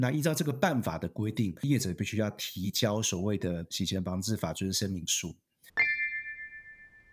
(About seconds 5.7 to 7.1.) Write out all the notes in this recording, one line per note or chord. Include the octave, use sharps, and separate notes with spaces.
A6 C7 D7